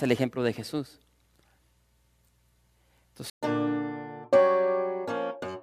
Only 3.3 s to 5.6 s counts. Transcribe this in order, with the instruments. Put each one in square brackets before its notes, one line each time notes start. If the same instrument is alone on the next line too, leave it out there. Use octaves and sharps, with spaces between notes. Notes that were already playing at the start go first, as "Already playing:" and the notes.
[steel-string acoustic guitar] A#2 D3 D4
[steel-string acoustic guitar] F#3 G3 G4 [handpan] C#5
[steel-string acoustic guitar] F3 A#3 C#4
F#2